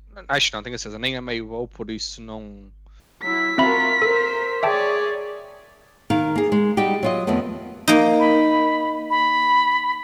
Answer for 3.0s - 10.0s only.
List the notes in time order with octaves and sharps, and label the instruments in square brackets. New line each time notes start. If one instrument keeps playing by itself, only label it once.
[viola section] F#3 E4 [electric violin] B6
[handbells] C4 E5 B5 [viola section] F4 F#4 A#4
[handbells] A4 [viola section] A#4 C5
[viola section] G#4 C#5 D5 [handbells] E5 G5 A5
[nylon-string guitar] D#3 A#4 F5
A#3 G#4
G#3
G3 D#4 F#4 G4
F#3 F4 D#5
F2 D#3 A3 B3
[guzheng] A#3 D#4
[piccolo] B5
B5